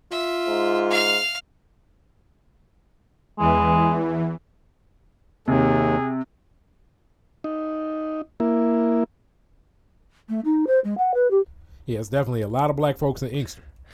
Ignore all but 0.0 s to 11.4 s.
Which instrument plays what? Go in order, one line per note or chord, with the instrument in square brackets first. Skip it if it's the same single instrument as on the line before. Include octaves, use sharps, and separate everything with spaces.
[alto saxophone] F4 [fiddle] E5
[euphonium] G#2
[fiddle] F5 F6
[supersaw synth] E2 E3 [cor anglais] G#3
[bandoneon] D#2 [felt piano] C3 [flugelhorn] G#4
[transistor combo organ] D#4
A#3 E4
[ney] A3
D#4
C5
G#3
F#5
B4
G4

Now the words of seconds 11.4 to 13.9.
Yeah, it's definitely a lot of black folks in Inkster.